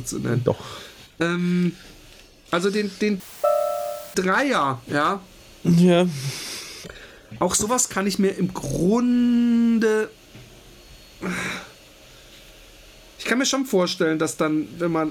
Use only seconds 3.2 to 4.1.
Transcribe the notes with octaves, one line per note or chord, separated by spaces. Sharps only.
D5 D#5 F5 E6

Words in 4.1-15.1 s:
Dreier, ja. Ja. Auch sowas kann ich mir im Grunde. Ich kann mir schon vorstellen, dass dann, wenn man,